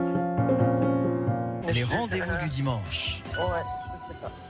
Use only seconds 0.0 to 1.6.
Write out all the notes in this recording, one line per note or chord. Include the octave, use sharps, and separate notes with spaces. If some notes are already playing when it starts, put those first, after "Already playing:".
Already playing: F3 C#4
F3
A#2 C#4
C4
A#2 C#4
F3 C#4
F3
A#2